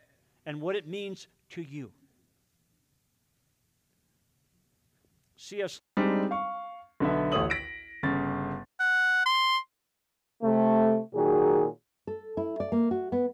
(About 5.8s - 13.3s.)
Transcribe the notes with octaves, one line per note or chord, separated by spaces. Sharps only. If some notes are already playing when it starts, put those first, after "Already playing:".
G3 G#3 C4 D4 D#4
F5 C#6
B1 D3 B3 E5
A1 D2 A3 C#5 D#6 F#7
A#6 B6 D7
G1 C#3 A6
F#5
C6
C3 A3
A#2 D#3 F#3 G#4
A4
E4
D5
A#3
F#4
B3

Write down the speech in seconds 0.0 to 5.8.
and what it means to you. C.S.